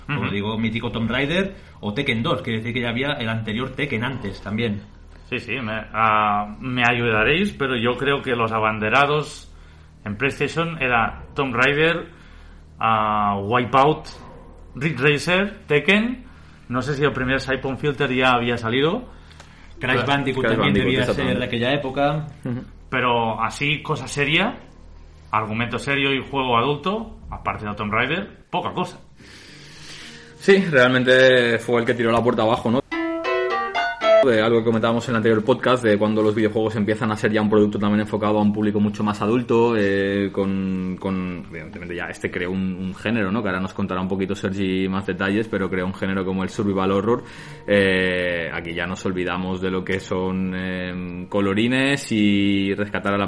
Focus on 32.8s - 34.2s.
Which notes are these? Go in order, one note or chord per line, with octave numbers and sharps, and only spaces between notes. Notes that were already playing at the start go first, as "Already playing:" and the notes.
E4 F4
F#4 B4 C5 E5
A#3 G4
F5 A#5 D6 F#6
A3 F4 E5